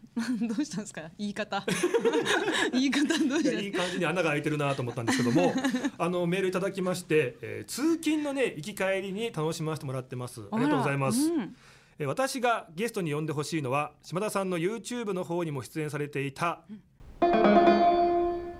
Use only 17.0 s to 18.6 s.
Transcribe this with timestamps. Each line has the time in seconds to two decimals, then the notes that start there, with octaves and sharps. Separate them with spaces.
17.22 F4
17.33 A3
17.44 G#3
17.55 F4
17.67 F4